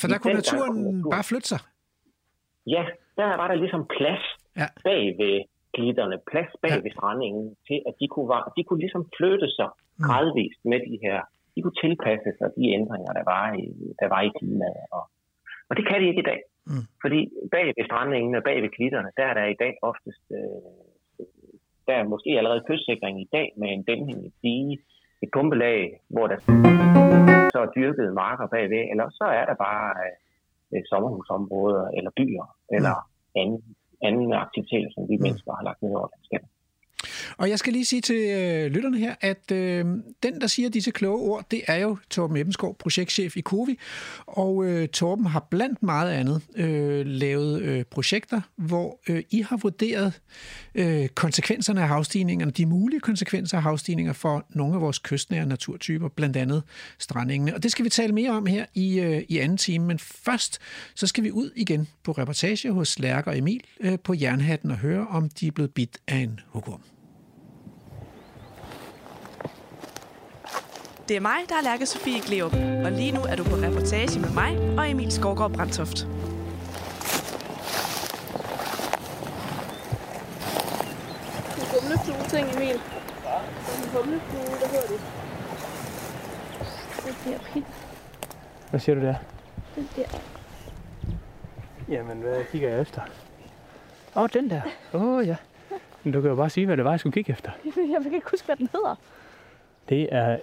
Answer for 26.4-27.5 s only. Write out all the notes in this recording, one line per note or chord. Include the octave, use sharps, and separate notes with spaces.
A#2
F3 F4
F3
C#4
F3
C#4 F#4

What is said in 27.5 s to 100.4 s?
så er dyrket marker bagved, eller så er der bare øh, sommerhusområder eller byer, mm. eller anden, anden aktiviteter, som vi mm. mennesker har lagt ned over landskabet. Og jeg skal lige sige til øh, lytterne her, at øh, den, der siger disse kloge ord, det er jo Torben Ebbensgaard, projektchef i Covi. Og øh, Torben har blandt meget andet øh, lavet øh, projekter, hvor øh, I har vurderet øh, konsekvenserne af havstigningerne, de mulige konsekvenser af havstigninger for nogle af vores kystnære naturtyper, blandt andet strandingene. Og det skal vi tale mere om her i, øh, i anden time. Men først, så skal vi ud igen på reportage hos Lærker og Emil øh, på Jernhatten og høre, om de er blevet bidt af en hukum. Det er mig, der er Lærke Sofie Gleup, og lige nu er du på reportage med mig og Emil Skovgaard Brandtoft. En bumleflue ting, Emil. En bumleflue, hvad hedder det? Den der pind. Hvad siger du der? Den der. Jamen, hvad kigger jeg efter? Åh, oh, den der. Åh, oh, ja. Men du kan jo bare sige, hvad det var, jeg skulle kigge efter. Jeg kan ikke huske, hvad den hedder. Det er